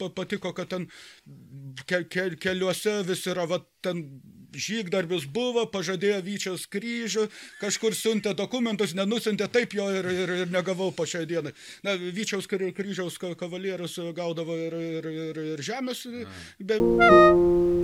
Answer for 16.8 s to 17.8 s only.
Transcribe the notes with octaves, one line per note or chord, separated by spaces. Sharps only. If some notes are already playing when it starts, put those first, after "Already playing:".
Already playing: F3 A#3
F5
F3 D#5